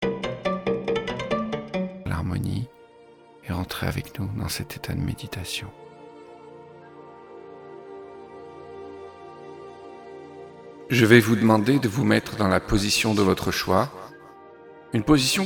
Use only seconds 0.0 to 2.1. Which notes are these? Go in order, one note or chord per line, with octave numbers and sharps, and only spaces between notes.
C2 B4
B2 C5
F#3 D5
C2
C2
A4
B2 B4
C5
D2 D5
D3
F#3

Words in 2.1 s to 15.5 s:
l'harmonie et rentrer avec nous dans cet état de méditation. Je vais vous demander de vous mettre dans la position de votre choix, une position